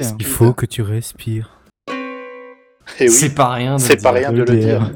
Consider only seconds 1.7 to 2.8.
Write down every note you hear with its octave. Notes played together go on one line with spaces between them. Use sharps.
C4 B4 C#5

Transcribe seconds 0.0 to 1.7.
Il faut que tu respires.